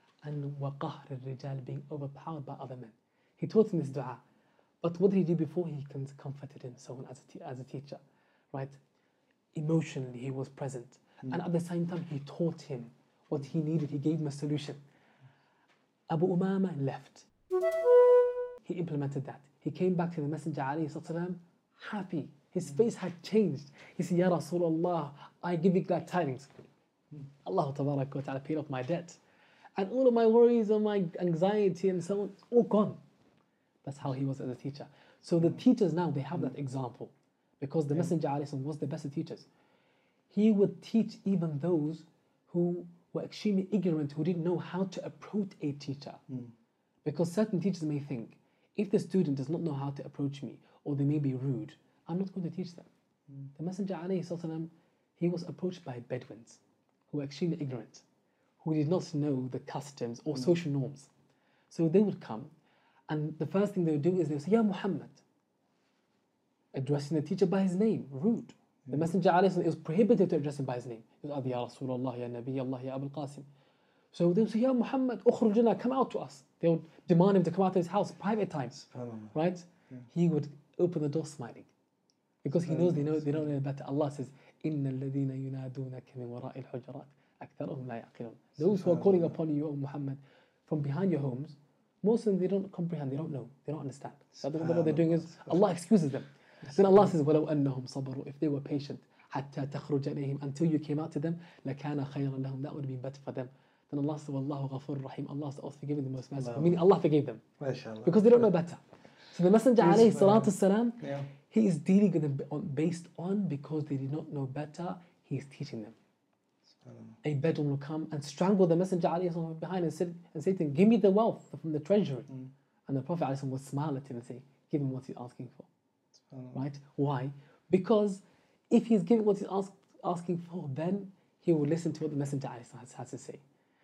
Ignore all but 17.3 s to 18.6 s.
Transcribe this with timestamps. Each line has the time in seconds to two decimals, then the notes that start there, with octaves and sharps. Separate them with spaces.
17.51 F#4
17.62 E5
17.73 E5
17.83 B4